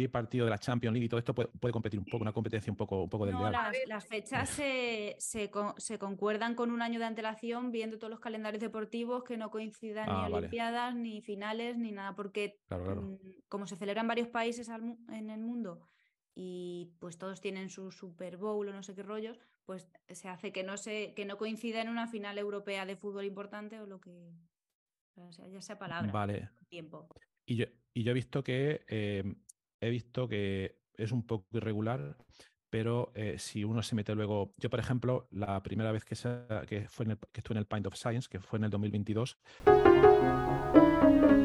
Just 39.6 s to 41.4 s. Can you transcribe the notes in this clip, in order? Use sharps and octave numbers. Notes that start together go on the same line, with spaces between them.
C#2 F#4 G#4
F4 G4
C#2
F#4 G#4
C3
C#2
D#3 D4 E4
G2 C#4 D#4
D4
G#3 C#4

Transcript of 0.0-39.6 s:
hay partido de la Champions League y todo esto puede, competir un poco, una competencia un poco, un poco del no, las, fechas se, se, concuerdan con un año de antelación viendo todos los calendarios deportivos que no coincidan ni ah, Olimpiadas, ni finales, ni nada, porque mm, como se celebran varios países en el mundo y pues todos tienen su Super Bowl o no sé qué rollos, pues se hace que no, se, que no coincida en una final europea de fútbol importante o lo que o sea, ya sea palabra. Vale. Tiempo. Y yo, y yo he visto que em, he visto que es un poco irregular, pero eh, si uno se mete luego, yo por ejemplo, la primera vez que, que, fue en que estuve en el Pint of Science, que fue en el 2022,